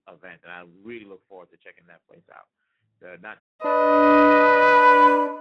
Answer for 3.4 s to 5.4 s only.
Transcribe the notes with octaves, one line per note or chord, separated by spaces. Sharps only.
D4 B4 D#5
B5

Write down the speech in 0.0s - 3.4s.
event, and I really look forward to checking that place out. The, not